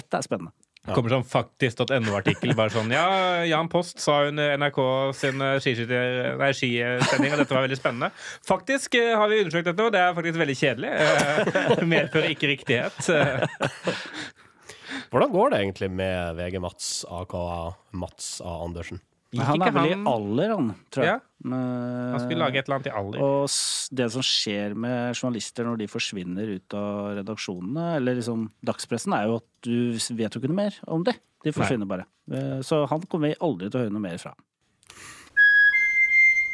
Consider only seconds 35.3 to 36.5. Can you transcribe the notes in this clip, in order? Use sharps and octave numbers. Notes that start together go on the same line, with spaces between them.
G#6
C7
C7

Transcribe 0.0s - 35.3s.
dette er spennende. Det kommer sånn faktisk.no-artikkel bare sånn Ja, Jan Post sa under NRK sin eh, skisending og dette var veldig spennende. Faktisk eh, har vi undersøkt dette, og det er faktisk veldig kjedelig. Eh, medfører ikke riktighet. Hvordan går det egentlig med VG Mats, aka Mats A. Andersen? Han er vel i alder, han, tror jeg. Ja. Han skulle lage et eller annet i alder. Og det som skjer med journalister når de forsvinner ut av redaksjonene, eller liksom dagspressen, er jo at du vet jo ikke noe mer om det. De forsvinner Nei. bare. Eh, så han kommer vi aldri til å høre noe mer fra.